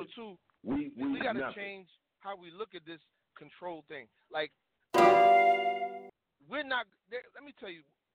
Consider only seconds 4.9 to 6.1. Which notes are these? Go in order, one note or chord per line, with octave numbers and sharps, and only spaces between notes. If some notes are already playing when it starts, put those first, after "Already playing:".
G3 B3 F4 F#4 D5 F5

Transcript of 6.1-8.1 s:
we're not. Let me tell you.